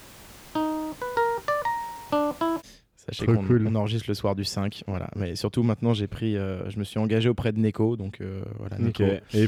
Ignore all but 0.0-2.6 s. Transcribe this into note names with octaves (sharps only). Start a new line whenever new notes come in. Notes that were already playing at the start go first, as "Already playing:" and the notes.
D#4
B4
A#4
D5
A#5
D4
E4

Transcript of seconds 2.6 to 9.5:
Sachez qu'on cool. on enregistre le soir du 5, voilà. Mais surtout maintenant, j'ai pris, euh, je me suis engagé auprès de Neko, donc euh, voilà. Neko. Et